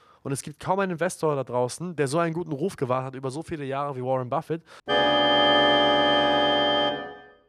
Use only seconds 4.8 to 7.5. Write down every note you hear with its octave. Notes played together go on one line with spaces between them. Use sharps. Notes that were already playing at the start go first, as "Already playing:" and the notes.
D2 C#3 B3 G#4 D5 G6